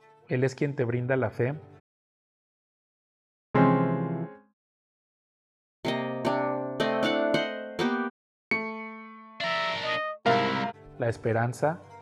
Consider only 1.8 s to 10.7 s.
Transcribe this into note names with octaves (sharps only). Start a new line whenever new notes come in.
C3 E3 F3 G#3 C4 C#4
C3 A#3 D#5
C3 D4
A3 C4 D5 D#5
D4 E4 F5 F#5
C5 D#5 F#5
A#3 B3 G4
A3 C#7
D4 A#4 E5
D#5
C2 G#2 C3 E4 A#4 F5